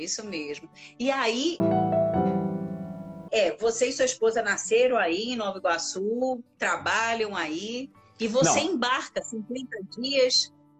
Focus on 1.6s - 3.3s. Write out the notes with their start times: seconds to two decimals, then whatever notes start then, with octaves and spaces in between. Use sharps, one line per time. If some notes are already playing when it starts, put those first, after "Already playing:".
Already playing: A2 E3 G3 E5
1.71 F#5
1.92 E5
2.13 F#2 E3 G3 C4 F#5